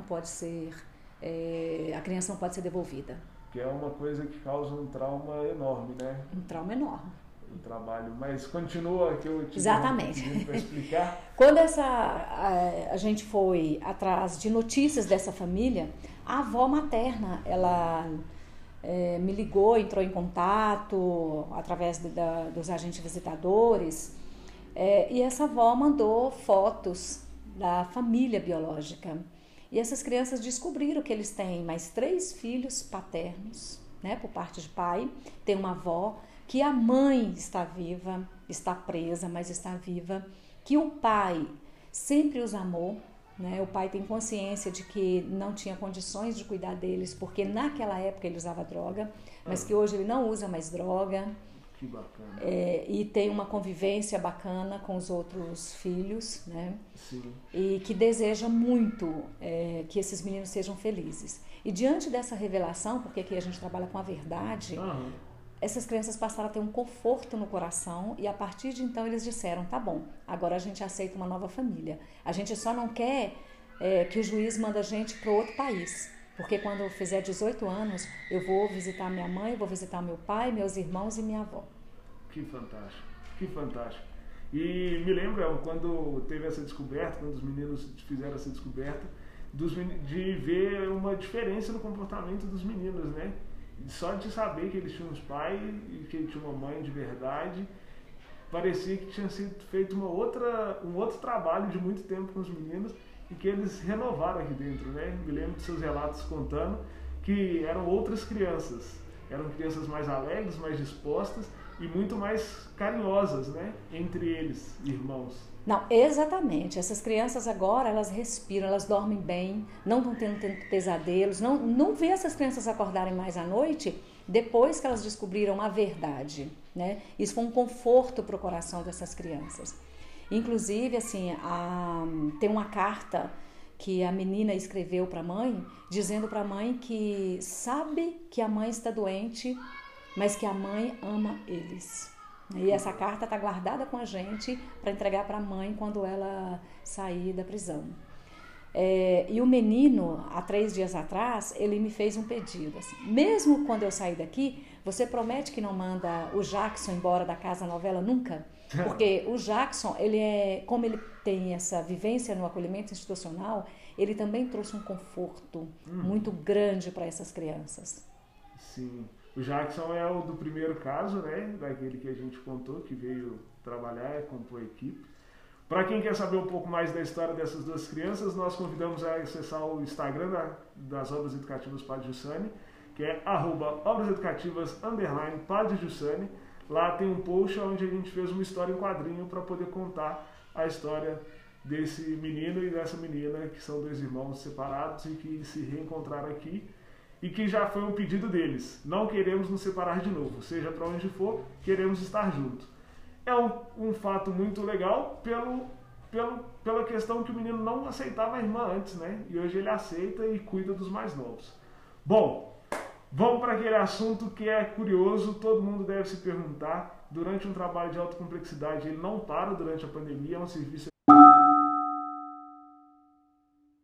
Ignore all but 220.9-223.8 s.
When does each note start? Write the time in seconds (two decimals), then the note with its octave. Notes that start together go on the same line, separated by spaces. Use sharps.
221.08 D4 F#5 D#6 E6